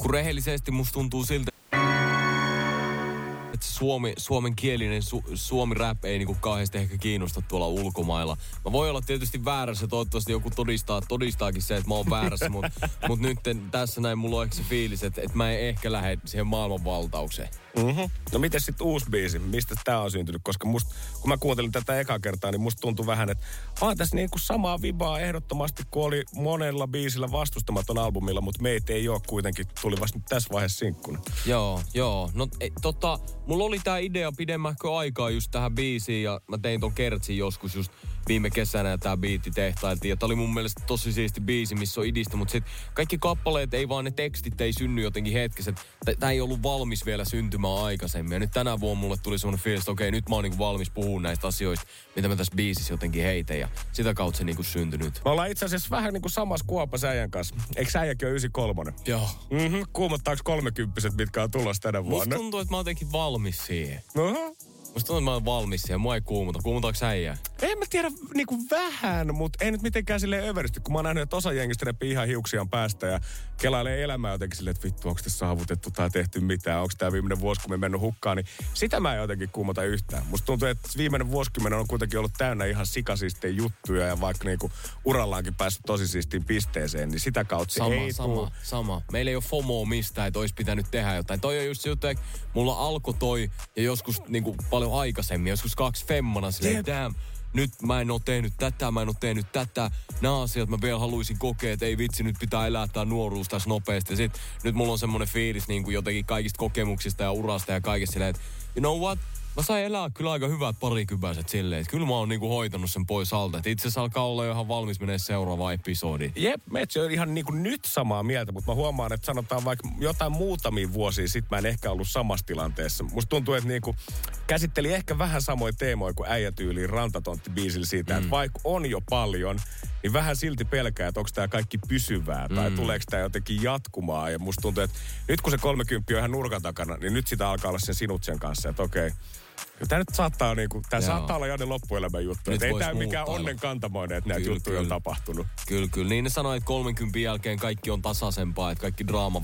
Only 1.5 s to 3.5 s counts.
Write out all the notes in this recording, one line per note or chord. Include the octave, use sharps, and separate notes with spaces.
D2 C#3 F#4 D5 C#6 B6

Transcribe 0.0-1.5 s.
kun rehellisesti musta tuntuu siltä,